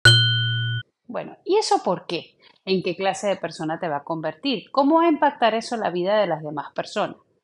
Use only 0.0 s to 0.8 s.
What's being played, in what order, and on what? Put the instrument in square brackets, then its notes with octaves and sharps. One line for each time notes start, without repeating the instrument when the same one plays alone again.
[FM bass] A#2 [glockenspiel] F#6 G7